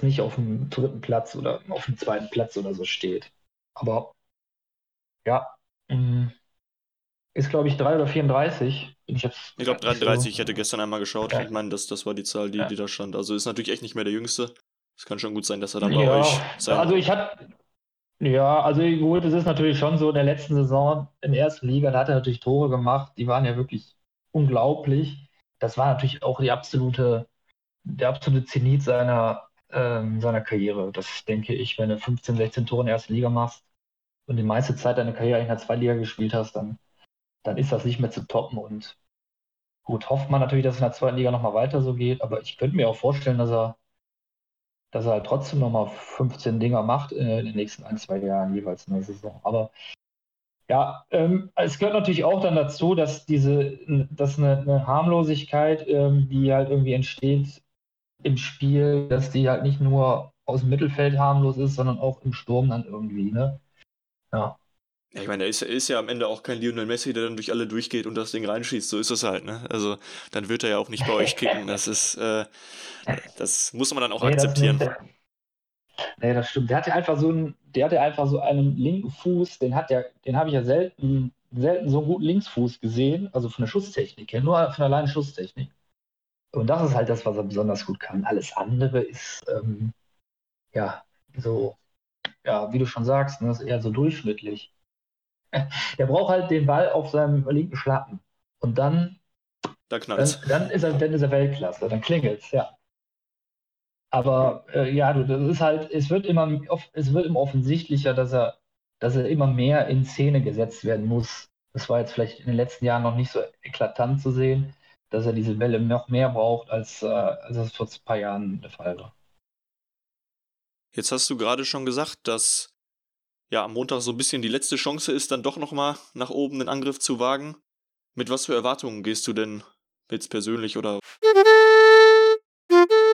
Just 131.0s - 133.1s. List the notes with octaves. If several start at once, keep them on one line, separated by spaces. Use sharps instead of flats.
A4
G4
A4
F4
A4